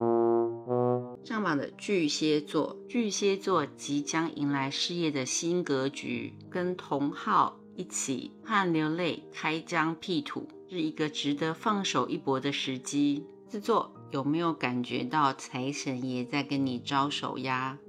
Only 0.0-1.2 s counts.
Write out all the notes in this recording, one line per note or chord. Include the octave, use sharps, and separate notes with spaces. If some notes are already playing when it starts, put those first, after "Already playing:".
Already playing: A#2
B2